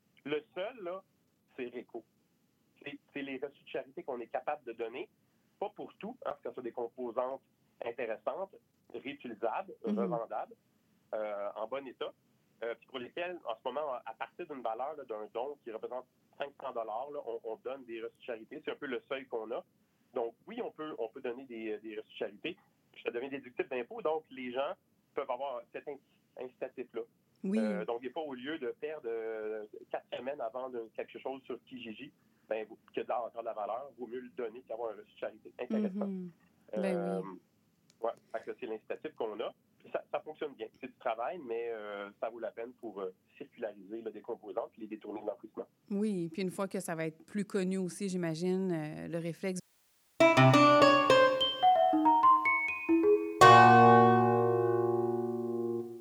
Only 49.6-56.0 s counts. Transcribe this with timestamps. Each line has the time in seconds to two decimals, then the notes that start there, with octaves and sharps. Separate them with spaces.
50.20 E4
50.37 C3
50.53 D4
50.82 C#5
51.10 C5
51.41 G7
51.63 F#5
51.76 E5
51.93 D#4
52.05 A#5
52.23 C6
52.45 C#7
52.68 D#7
52.89 E4
53.03 G#4
53.41 A#2 F#4